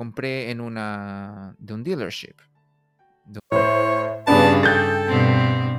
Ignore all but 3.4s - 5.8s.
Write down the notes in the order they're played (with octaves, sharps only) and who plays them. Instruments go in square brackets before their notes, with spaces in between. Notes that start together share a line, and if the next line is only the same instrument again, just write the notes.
[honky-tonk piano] A2 C5 [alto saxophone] C#5
[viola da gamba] G2 C#3 G#4 [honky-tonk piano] B3 D4 B4 [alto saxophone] A5
[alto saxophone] A4 [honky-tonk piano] G5 G6 A6
[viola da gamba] G2 B2 C4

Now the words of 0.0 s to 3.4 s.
compré en una de un dealership, de